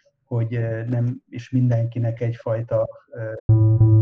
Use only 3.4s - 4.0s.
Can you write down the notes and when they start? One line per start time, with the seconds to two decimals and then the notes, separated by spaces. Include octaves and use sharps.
3.49 A2
3.80 A2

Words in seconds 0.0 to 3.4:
hogy nem is mindenkinek egyfajta